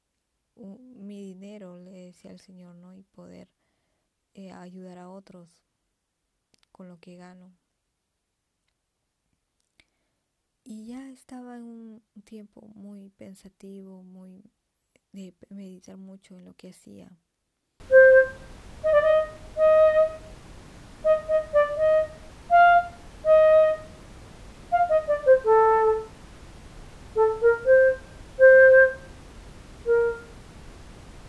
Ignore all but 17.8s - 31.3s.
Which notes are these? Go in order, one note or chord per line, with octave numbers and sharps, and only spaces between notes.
C5
D#5
D5
D#5
D#5
D#5
D#5
D5
D#5
F5
D#5
F5
D#5
D5
C5
A4
A4
A#4
C5
C5
A#4